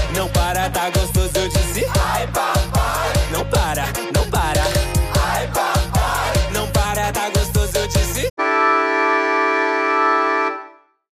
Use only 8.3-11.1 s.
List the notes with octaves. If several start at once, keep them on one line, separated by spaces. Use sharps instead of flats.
D4 E4 G4 A4